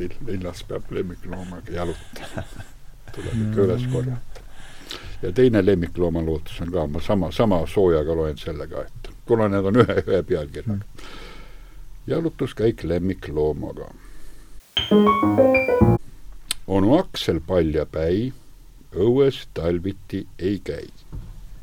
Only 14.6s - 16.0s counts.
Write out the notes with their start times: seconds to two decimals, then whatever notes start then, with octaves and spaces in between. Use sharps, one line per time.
14.77 G7
14.91 G#3
15.07 C#6
15.22 G#2
15.38 C4
15.54 D7
15.68 B4
15.81 A#1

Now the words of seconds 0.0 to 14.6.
linnas peab lemmikloomaga jalutama. tuleb ikka üles mm. korjata. ja teine lemmikloomalootus on ka, ma sama, sama soojaga loen selle ka ette. kuna need on ühe, ühe pealkirjaga. jalutuskäik lemmikloomaga.